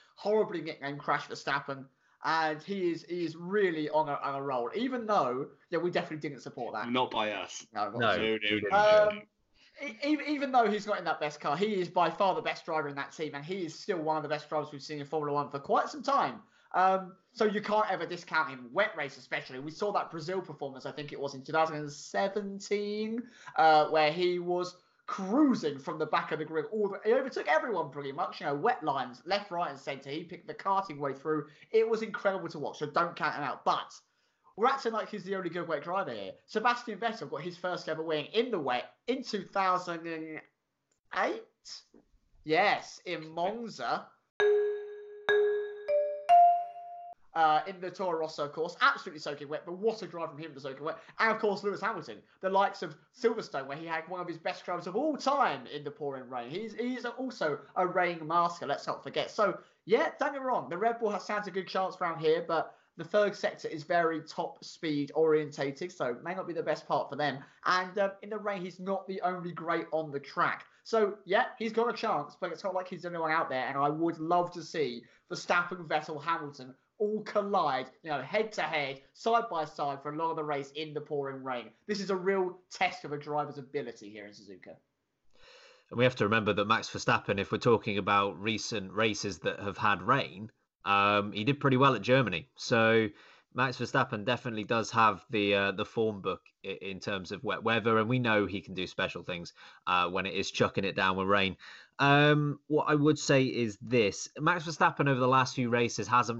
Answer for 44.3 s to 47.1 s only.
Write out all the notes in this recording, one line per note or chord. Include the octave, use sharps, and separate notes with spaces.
G#4
G#4
D5
F5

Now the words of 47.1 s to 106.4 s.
uh, in the Toro Rosso course, absolutely soaking wet, but what a drive from him to soaking wet. And of course, Lewis Hamilton, the likes of Silverstone, where he had one of his best drives of all time in the pouring rain. He's he's also a rain master, let's not forget. So, yeah, don't get me wrong, the Red Bull has stands a good chance around here, but the third sector is very top speed orientated, so may not be the best part for them. And um, in the rain, he's not the only great on the track. So yeah, he's got a chance, but it's not like he's the only one out there. And I would love to see Verstappen, Vettel, Hamilton all collide, you know, head to head, side by side for a lot of the race in the pouring rain. This is a real test of a driver's ability here in Suzuka. And we have to remember that Max Verstappen, if we're talking about recent races that have had rain, um, he did pretty well at Germany. So Max Verstappen definitely does have the uh, the form book in terms of wet weather, and we know he can do special things uh, when it is chucking it down with rain. Um, what I would say is this: Max Verstappen over the last few races hasn't